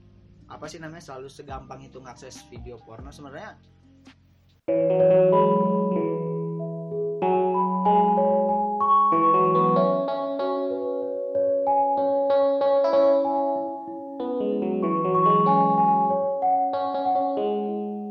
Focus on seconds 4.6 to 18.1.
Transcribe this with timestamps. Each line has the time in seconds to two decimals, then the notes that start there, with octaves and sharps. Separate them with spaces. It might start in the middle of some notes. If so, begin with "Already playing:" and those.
4.68 E3 C#5
4.90 F#3
5.00 C#5
5.11 F#3
5.32 G#3 B5
5.63 G#4
5.91 F#3
5.96 E3 G#4
6.27 G#4
6.60 E5
6.91 G#4
7.22 F#3 G#5
7.54 B5
7.85 G#3 G#5
8.17 C#5
8.49 G#5
8.81 C#6
9.12 E3 C#6
9.34 F#3
9.45 C#6
9.55 B3
9.76 C#4 E5
10.08 C#4 E5
10.39 C#4 F#4
10.70 B4
11.02 C#5
11.35 C#5
11.67 G#5
11.97 C#4 C#5
12.29 C#4 C#5
12.61 C#4 C#5
12.84 E4
12.93 C#4 C#5
13.25 G#5
13.56 E4
13.87 E4
14.20 B3 E4
14.40 G#3
14.52 E4
14.62 F#3
14.83 E3 C#6
15.05 F#3
15.15 C#6
15.26 G#3
15.46 C#4 G#5
15.78 G#5
16.10 C#5
16.42 F#5
16.73 C#4 C#5
16.94 C#4
17.06 F#5
17.15 C#4
17.37 G#3 E4
17.68 E4